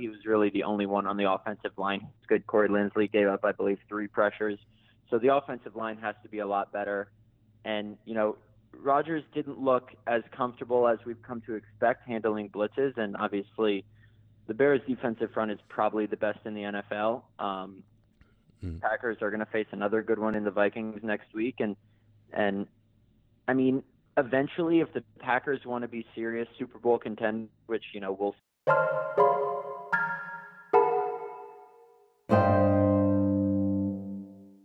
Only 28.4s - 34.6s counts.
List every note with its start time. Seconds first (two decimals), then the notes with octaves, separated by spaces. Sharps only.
28.67 C5 C#5 D#5 A5 C6 F6
29.18 G#4 C#5 D5 F5 B5 C6
29.93 A#5 F6 G#6 A6
30.73 G#4 A#4 F#5 A5 B5
32.29 G2 G3 C5 D#5 G5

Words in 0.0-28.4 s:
he was really the only one on the offensive line. Was good. Corey Linsley gave up, I believe, three pressures. So the offensive line has to be a lot better. And, you know, Rodgers didn't look as comfortable as we've come to expect handling blitzes. And obviously, the Bears' defensive front is probably the best in the NFL. Um, Mm. Packers are going to face another good one in the Vikings next week. And, and I mean, eventually, if the Packers want to be serious Super Bowl contend, which, you know, we'll